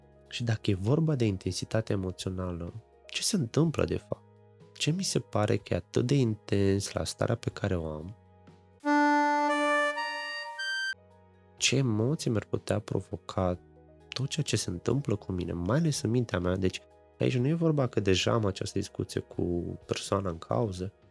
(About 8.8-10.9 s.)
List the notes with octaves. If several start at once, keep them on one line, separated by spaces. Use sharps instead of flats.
D4
D5
A#5
G6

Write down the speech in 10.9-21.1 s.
ce emoții mi-ar putea provoca tot ceea ce se întâmplă cu mine, mai ales în mintea mea. Deci aici nu e vorba că deja am această discuție cu persoana în cauză,